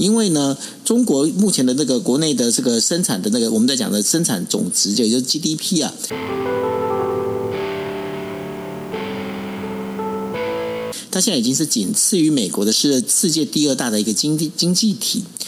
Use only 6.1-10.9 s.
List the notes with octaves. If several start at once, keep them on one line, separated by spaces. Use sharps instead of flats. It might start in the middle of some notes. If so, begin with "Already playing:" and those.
A2 F#3 C4 A4
G4
B4
A4
A4
G4
F#4
G4
D3 F#3 A3 D4 G4
G3 C4 F#4 A4
A4
A4
E3 A3 E4 A4 B4